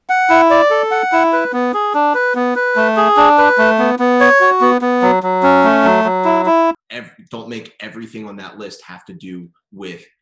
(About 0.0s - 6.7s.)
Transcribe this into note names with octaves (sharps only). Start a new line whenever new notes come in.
F#5
E4
D5
A4
F#5
E4
B4
B3
G#4
D4
B4
B3
B4
A3
G#4
D4
B4
A3
B3
B3
C#5
F#4
B3
B3
F#3
F#3
C#4
A3
F#3
F#3
E4
E4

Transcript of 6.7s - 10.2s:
Ev- don't make everything on that list have to do with